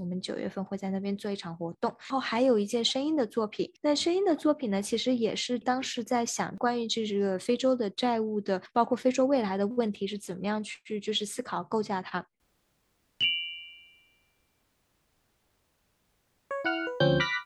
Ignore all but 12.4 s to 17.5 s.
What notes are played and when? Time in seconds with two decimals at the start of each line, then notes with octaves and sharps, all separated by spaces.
13.21 D7 F7 F#7
16.51 C#5
16.65 E4 F#5 F6
16.87 B4
17.00 D2 F3 C4 C#4 G6
17.20 B5 D6 F6 F#6 A#6 B6